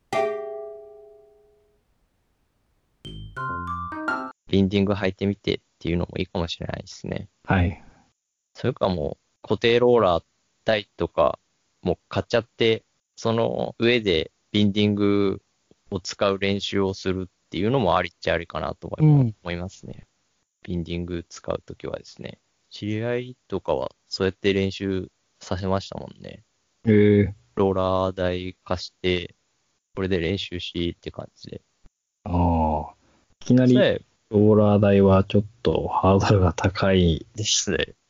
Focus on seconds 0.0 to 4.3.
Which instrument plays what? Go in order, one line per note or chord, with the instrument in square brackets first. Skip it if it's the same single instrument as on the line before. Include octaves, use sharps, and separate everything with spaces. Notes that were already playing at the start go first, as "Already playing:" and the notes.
[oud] G4 [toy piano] G#4 E5 F#5
[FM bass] G#1 [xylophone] G7
[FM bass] C3 [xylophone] C6 F6 F#6
[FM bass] F2
[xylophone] D6
[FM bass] D#4 [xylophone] G6
[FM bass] C4 [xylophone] A5 D6 E6 [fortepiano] F6